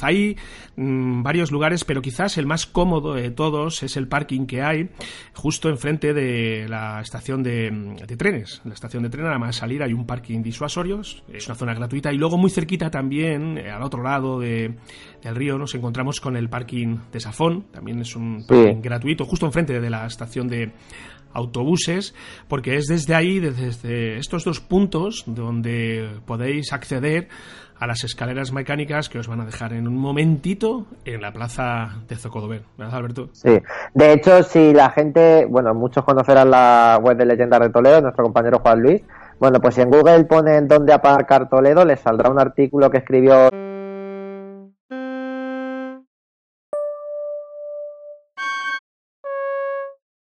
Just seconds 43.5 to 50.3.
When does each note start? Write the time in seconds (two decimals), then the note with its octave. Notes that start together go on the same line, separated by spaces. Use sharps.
43.52 G3
44.91 C4
46.73 D5
48.38 C#6 G6
49.25 C#5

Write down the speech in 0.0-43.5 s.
Hay mm, varios lugares, pero quizás el más cómodo de todos es el parking que hay justo enfrente de la estación de, trenes. la estación de tren, nada más salir, hay un parking disuasorio, es una zona gratuita y luego muy cerquita también, eh, al otro lado de, del río, nos encontramos con el parking de Safón, también es un parking gratuito, justo enfrente de la estación de autobuses, porque es desde ahí, desde estos dos puntos, donde podéis acceder a las escaleras mecánicas que os van a dejar en un momentito en la plaza de Zocodover, ¿verdad, Alberto? Sí, de hecho, si la gente, bueno, muchos conocerán la web de Leyendas de Toledo, nuestro compañero Juan Luis, bueno, pues si en Google ponen dónde aparcar Toledo, les saldrá un artículo que escribió